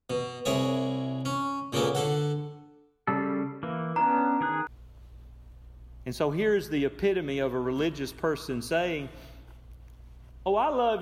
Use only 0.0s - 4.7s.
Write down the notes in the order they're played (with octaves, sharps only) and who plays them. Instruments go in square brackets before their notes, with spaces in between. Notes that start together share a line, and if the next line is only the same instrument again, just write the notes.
[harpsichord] B2
C2 E4 G#4 C#5
C#4
A#2 C#3 A#3 B3 A4
D3 A4 F#5
[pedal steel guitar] C#3 G3 A4
E3 A#3
[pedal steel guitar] B3 C#4 D4 [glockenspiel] A#5
[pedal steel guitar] D#3 G#4 F#6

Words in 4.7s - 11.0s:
And so here's the epitome of a religious person saying, Oh, I love